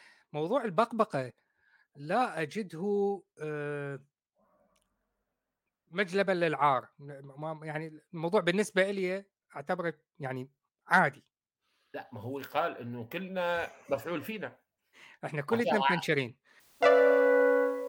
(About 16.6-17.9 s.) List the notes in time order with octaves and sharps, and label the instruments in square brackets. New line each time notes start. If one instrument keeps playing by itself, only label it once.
[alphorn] C#4 [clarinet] B4 [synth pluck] D5 E5 F5